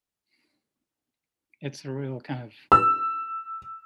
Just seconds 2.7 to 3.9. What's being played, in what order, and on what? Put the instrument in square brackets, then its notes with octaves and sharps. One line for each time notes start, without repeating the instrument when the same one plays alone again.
[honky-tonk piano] E6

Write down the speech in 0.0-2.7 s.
It's a real kind of